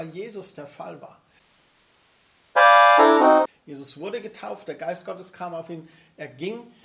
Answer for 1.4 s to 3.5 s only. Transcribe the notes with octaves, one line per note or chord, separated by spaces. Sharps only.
C5 D5 F5 G#5 B5
D4 E4 A4 A#5
C4 D#4 F#4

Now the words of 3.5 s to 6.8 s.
Jesus wurde getauft, der Geist Gottes kam auf ihn, er ging